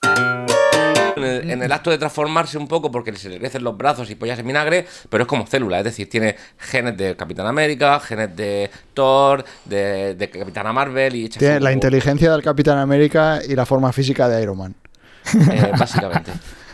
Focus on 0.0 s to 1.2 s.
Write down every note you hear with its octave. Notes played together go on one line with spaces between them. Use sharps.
G2 D3 F6
B2
A#4 B4 C#5 D5
D#3 D#4 A4
G3 A3 F4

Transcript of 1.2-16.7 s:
en, el, en el acto de transformarse un poco porque se le crecen los brazos y pollas en vinagre, pero es como célula, es decir, tiene genes de Capitán América, genes de Thor, de, de Capitana Marvel y Tiene la como- inteligencia del Capitán América y la forma física de Iron Man. eh, básicamente.